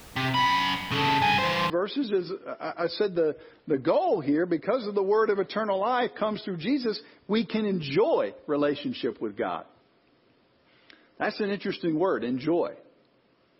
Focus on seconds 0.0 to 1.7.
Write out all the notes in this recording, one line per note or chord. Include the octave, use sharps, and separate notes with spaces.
C3
F#2 B5
C#3 A4
G2 G#5
E3 C5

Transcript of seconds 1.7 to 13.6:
verses is, I, said the, the goal here, because of the word of eternal life comes through Jesus, we can enjoy relationship with God. That's an interesting word, enjoy.